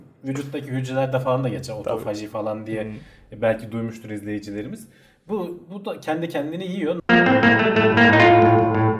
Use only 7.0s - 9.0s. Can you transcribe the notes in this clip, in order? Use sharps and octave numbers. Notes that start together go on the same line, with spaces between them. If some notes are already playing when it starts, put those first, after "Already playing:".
F3 A#3
A2 C4
A2 A#3
A3
A2 A3
A2 A#3
A2 D#4
F4
A2
A2
A2
A2